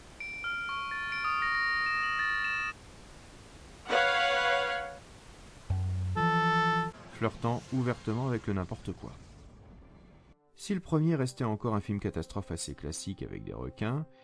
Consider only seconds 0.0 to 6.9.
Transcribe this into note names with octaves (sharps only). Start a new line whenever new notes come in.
D7
F6
C#6
A6
D7
D#6
A#6
A#6
E7
F#7
A6
E7
B4 C#5 F5 F#5
F#2
E3 F3 A4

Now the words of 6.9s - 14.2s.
flirtant ouvertement avec le n'importe quoi. Si le premier restait encore un film catastrophe assez classique avec des requins,